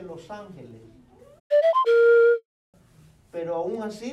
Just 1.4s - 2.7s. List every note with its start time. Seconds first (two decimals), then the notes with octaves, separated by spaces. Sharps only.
1.51 D5
1.62 E5
1.74 C6
1.86 A#4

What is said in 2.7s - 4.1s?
Pero aún así,